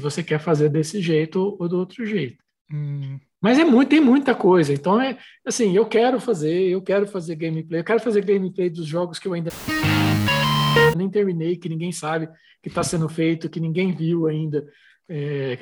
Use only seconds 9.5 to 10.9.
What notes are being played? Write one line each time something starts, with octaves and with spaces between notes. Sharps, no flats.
D#4
D#2 G#2 D#3 D#4
D2 C#5 B5
C6
A#4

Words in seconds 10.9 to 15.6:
nem terminei, que ninguém sabe que está sendo feito, que ninguém viu ainda, é,